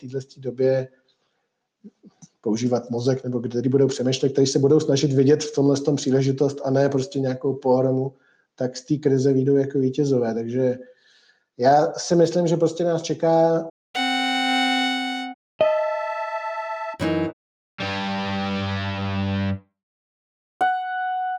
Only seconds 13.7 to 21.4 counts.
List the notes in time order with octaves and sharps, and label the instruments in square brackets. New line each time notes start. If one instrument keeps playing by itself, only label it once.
[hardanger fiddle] C4 F#5
[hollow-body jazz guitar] D#5 [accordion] E5 A5
[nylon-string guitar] F#2 E3 D#4
[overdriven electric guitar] G2 G3
[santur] F#5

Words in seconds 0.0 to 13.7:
této době používat mozek, nebo kteří budou přemýšlet, kteří se budou snažit vidět v tomhle tom příležitost a ne prostě nějakou pohromu, tak z té krize výjdou jako vítězové. Takže já si myslím, že prostě nás čeká